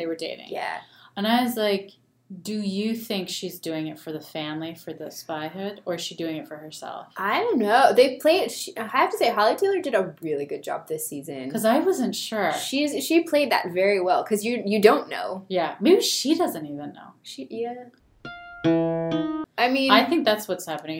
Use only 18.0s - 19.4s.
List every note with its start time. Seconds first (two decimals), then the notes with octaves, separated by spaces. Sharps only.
18.25 F5
18.64 E3
19.11 D#4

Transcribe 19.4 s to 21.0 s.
I mean, I think that's what's happening.